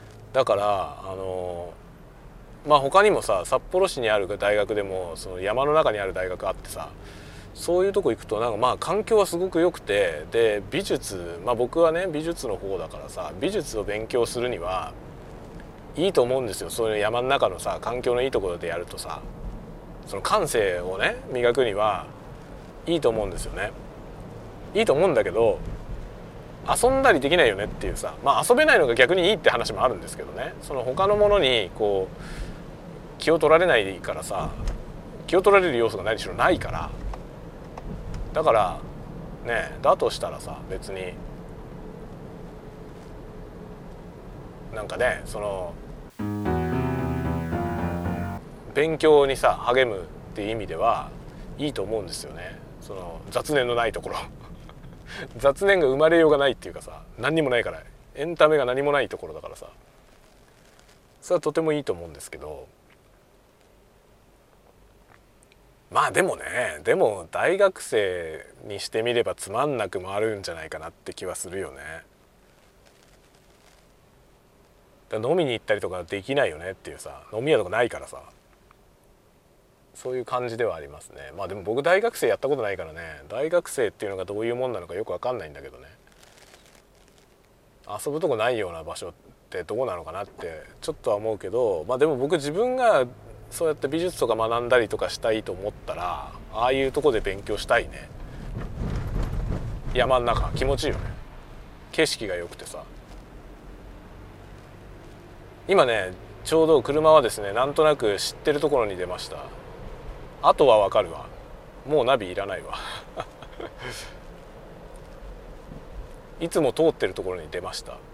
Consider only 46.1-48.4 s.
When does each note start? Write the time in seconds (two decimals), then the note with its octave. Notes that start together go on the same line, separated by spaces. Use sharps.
46.19 G#2
46.45 E2 F#4
46.72 C3
46.99 E2
47.25 E2
47.52 F#1 F4
47.78 F2
48.05 F#1